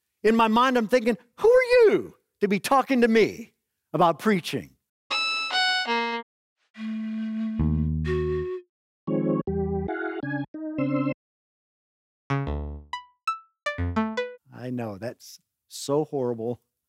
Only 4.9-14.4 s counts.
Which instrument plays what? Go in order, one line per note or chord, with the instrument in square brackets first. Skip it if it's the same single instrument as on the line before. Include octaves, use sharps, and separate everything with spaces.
[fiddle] E6
F#5
A#3
[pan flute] A3
[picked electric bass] D#2
[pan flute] F#4
[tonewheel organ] D#3 F3 G#3 C4 C#5
E2 G3 G4
E4 F#4 G#4 F5 F#5
C#3 D4 G#5
D#4
C#3 C4 D4 C6 E6
[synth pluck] C#3
D2
B5
E6
D5
F2
A3
B4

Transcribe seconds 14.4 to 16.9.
I know that's so horrible.